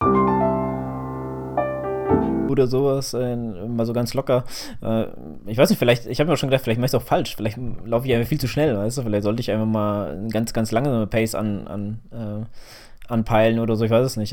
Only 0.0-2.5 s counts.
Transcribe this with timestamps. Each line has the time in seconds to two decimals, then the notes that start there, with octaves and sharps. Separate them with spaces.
0.01 C2 C3 G3 D6
0.15 C6
0.27 A5
0.41 E5
1.57 D5
1.84 G4
2.05 G4
2.09 C2 C3 E3 A3 A4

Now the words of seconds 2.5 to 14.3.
oder sowas, äh, mal so ganz locker. Äh, ich weiß nicht, vielleicht, ich habe mir schon gedacht, vielleicht mache ich es auch falsch, vielleicht laufe ich einfach viel zu schnell, weißt du, vielleicht sollte ich einfach mal eine ganz, ganz lange Pace an, an, äh, anpeilen oder so, ich weiß es nicht.